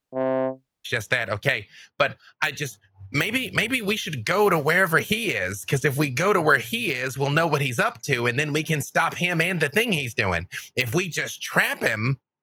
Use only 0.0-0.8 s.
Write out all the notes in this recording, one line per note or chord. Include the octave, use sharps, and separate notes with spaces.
C3